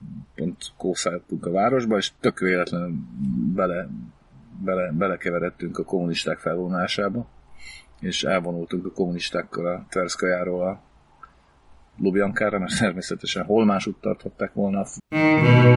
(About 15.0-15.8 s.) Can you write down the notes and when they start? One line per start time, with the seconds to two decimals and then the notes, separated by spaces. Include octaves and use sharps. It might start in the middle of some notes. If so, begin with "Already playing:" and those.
15.12 D#3
15.41 B2